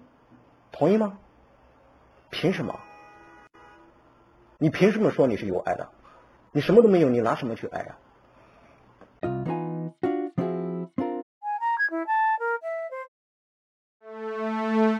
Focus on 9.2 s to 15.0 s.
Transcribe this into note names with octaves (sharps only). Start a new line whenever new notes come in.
C2 F2 F4 D#5
E3 B3 D#4 F4 G#5
D4 F4 F#4
F3 C4 C#4 E4 F#4 G#4
C4 D4 F4 A#4
G#5
A#5
G#6
E4
A5
A#4
E5
C5
A3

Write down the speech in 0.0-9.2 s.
同意吗？凭什么？你凭什么说你是有爱的？你什么都没有，你拿什么去爱啊？